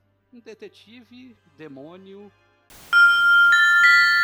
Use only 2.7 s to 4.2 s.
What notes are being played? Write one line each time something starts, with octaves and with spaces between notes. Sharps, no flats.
F6
A6
B6